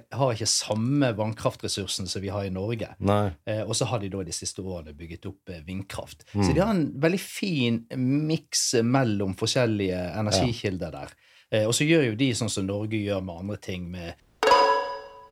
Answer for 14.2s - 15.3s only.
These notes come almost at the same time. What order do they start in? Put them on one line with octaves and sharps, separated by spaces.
A4 C#5 B5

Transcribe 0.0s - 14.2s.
har ikke samme vannkraftressursen som vi har i Norge. Nei. Eh, Og så har de da de siste årene bygget opp eh, vindkraft. Mm. Så de har en veldig fin miks mellom forskjellige energikilder der. Eh, Og så gjør jo de sånn som Norge gjør med andre ting, med